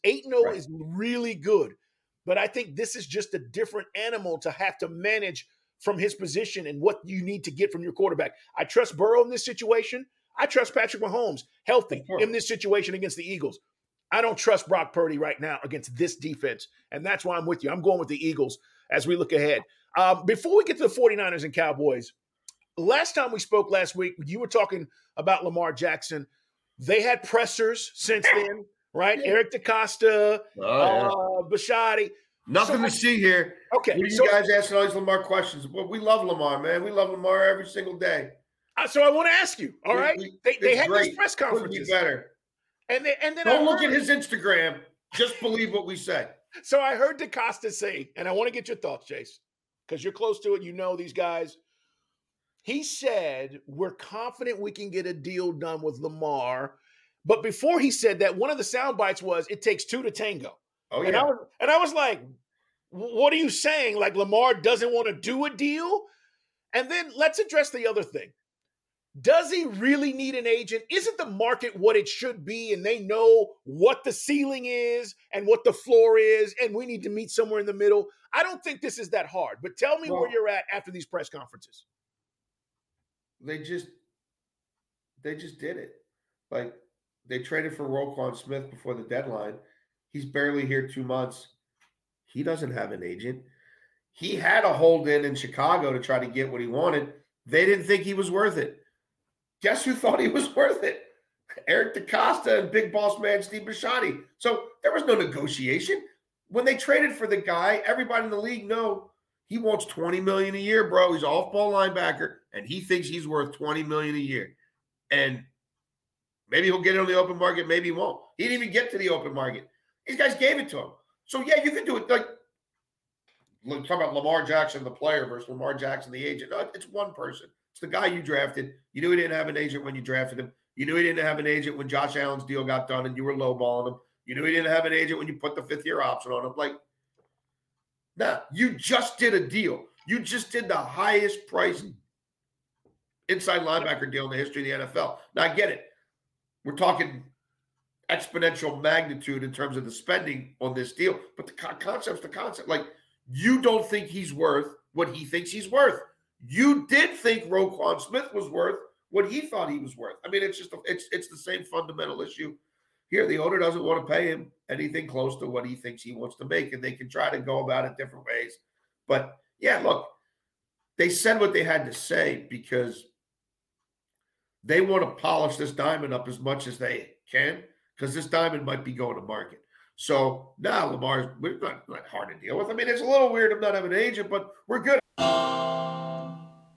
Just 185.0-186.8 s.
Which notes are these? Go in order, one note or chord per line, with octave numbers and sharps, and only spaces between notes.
C3 E3 A#3 C4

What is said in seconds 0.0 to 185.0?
8 0 right. is really good, but I think this is just a different animal to have to manage from his position and what you need to get from your quarterback. I trust Burrow in this situation. I trust Patrick Mahomes healthy in this situation against the Eagles. I don't trust Brock Purdy right now against this defense. And that's why I'm with you. I'm going with the Eagles as we look ahead. Um, before we get to the 49ers and Cowboys, last time we spoke last week, you were talking about Lamar Jackson. They had pressers since then, right? Eric DeCosta, oh, yeah. uh. Nothing so, to see here. Okay. you so, guys asking all these Lamar questions? Well, we love Lamar, man. We love Lamar every single day. Uh, so I want to ask you. All we, right, we, they, they had great. these press conferences. Be better. And they, and then don't look at his Instagram. Just believe what we say. So I heard DeCosta say, and I want to get your thoughts, Chase, because you're close to it. You know these guys. He said, We're confident we can get a deal done with Lamar. But before he said that, one of the sound bites was, It takes two to tango. Oh, yeah. And I was, and I was like, What are you saying? Like Lamar doesn't want to do a deal? And then let's address the other thing. Does he really need an agent? Isn't the market what it should be? And they know what the ceiling is and what the floor is, and we need to meet somewhere in the middle. I don't think this is that hard, but tell me well, where you're at after these press conferences. They just they just did it. Like they traded for Roquan Smith before the deadline. He's barely here two months. He doesn't have an agent. He had a hold in in Chicago to try to get what he wanted. They didn't think he was worth it. Guess who thought he was worth it? Eric DeCosta and big boss man Steve Bisciotti. So there was no negotiation. When they traded for the guy, everybody in the league know he wants 20 million a year, bro. He's off-ball linebacker, and he thinks he's worth 20 million a year. And maybe he'll get it on the open market, maybe he won't. He didn't even get to the open market. These guys gave it to him. So yeah, you can do it. Like talk about Lamar Jackson, the player, versus Lamar Jackson, the agent. No, it's one person. It's the guy you drafted. You knew he didn't have an agent when you drafted him. You knew he didn't have an agent when Josh Allen's deal got done and you were lowballing him. You knew he didn't have an agent when you put the fifth year option on him. Like, nah, you just did a deal. You just did the highest price inside linebacker deal in the history of the NFL. Now, I get it. We're talking exponential magnitude in terms of the spending on this deal, but the concept's the concept. Like, you don't think he's worth what he thinks he's worth. You did think Roquan Smith was worth what he thought he was worth. I mean, it's just a, it's it's the same fundamental issue. Here, the owner doesn't want to pay him anything close to what he thinks he wants to make, and they can try to go about it different ways. But yeah, look, they said what they had to say because they want to polish this diamond up as much as they can because this diamond might be going to market. So now Lamar's we're not, not hard to deal with. I mean, it's a little weird of not having an agent, but we're good.